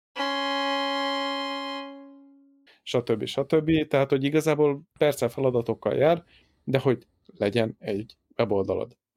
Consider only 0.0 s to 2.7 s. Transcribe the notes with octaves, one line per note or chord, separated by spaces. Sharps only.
C#4 C6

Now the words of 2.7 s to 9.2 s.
stb. stb. Tehát, hogy igazából persze feladatokkal jár, de hogy legyen egy weboldalad.